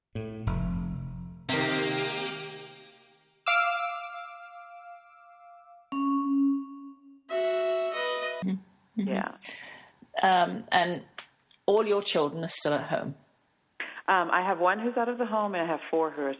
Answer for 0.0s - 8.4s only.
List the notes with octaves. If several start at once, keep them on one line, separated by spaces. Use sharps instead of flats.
A2
F1
C3 D#3 A#3 G4
F5 D6 E6
C#4
F#4 E5
B4 D#5